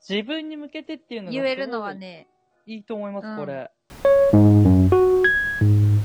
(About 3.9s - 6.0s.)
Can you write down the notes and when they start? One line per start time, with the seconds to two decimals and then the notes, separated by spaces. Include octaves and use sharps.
4.05 C#5
4.33 G#2
4.65 F#2
4.92 F#4
5.24 G#6
5.61 G#2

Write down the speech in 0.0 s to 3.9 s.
自分に向けてっていうのが言えるのは。ね、いいと思います、うんこれ。